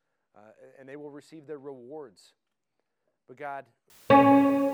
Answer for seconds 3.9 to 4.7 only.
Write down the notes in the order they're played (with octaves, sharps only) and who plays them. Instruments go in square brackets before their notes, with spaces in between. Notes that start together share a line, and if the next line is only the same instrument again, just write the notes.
[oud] C#4